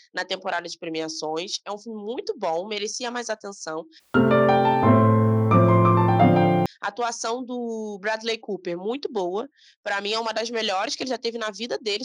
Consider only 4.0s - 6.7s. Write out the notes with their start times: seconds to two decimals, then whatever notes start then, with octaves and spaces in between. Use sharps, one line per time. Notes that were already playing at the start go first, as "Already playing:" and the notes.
4.14 C3 A3 C4 F6
4.31 D5
4.49 G5
4.65 A5
4.82 A2 A3 C4 C6
5.51 A2 F3 C4 D6
5.68 C6
5.85 D6
5.97 A5
6.08 G5
6.19 D3 F3 C4 F5
6.36 G5